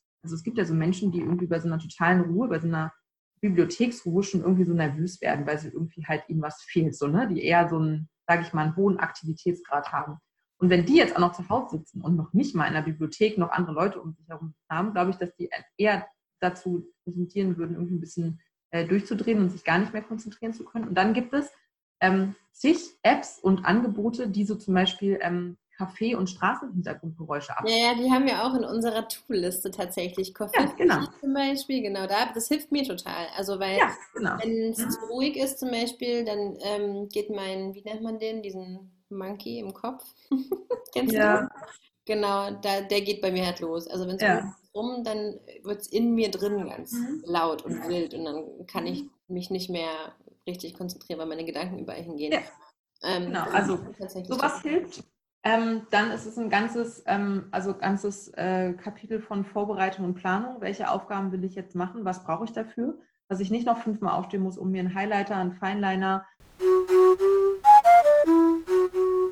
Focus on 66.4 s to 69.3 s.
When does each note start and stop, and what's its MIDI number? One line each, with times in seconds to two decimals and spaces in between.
66.61 66.78 66
66.89 67.13 66
67.20 67.49 67
67.65 67.78 80
67.85 68.02 77
68.04 68.23 74
68.26 68.52 64
68.68 68.85 66
68.94 69.25 66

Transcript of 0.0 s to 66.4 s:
also es gibt ja so Menschen, die irgendwie bei so einer totalen Ruhe, bei so einer Bibliotheksruhe schon irgendwie so nervös werden, weil sie irgendwie halt ihnen was fehlt, so, ne? die eher so einen, sage ich mal, einen hohen Aktivitätsgrad haben. Und wenn die jetzt auch noch zu Hause sitzen und noch nicht mal in der Bibliothek noch andere Leute um sich herum haben, glaube ich, dass die eher dazu tendieren würden, irgendwie ein bisschen äh, durchzudrehen und sich gar nicht mehr konzentrieren zu können. Und dann gibt es ähm, zig Apps und Angebote, die so zum Beispiel ähm, Kaffee- und Straßenhintergrundgeräusche ab. Ja, ja, die haben wir auch in unserer Tool-Liste tatsächlich. Kaffee ja, genau. zum Beispiel, genau, da, das hilft mir total. Also, weil ja, genau. wenn es ja. zu ruhig ist zum Beispiel, dann ähm, geht mein, wie nennt man den, diesen Monkey im Kopf. Kennst ja. du? Genau, da, der geht bei mir halt los. Also wenn es ja. rum, dann wird es in mir drin ganz mhm. laut und wild und dann kann ich mhm. mich nicht mehr richtig konzentrieren, weil meine Gedanken überall hingehen. Ja. Ähm, genau, also sowas hilft. Ähm, dann ist es ein ganzes, ähm, also ganzes äh, Kapitel von Vorbereitung und Planung. Welche Aufgaben will ich jetzt machen? Was brauche ich dafür? Dass ich nicht noch fünfmal aufstehen muss, um mir einen Highlighter, einen Feinliner,